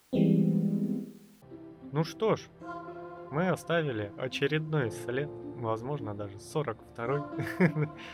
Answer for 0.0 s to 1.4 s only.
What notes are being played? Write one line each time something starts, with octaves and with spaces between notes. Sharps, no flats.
E3 G3 G#3 B3 C4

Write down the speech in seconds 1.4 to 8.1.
Ну что ж, мы оставили очередной след, возможно даже 42-й